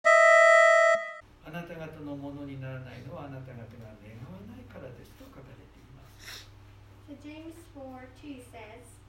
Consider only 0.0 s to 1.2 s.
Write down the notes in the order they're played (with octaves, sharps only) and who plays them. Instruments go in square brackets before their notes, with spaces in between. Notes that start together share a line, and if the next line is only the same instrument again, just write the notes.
[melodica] D#5 E5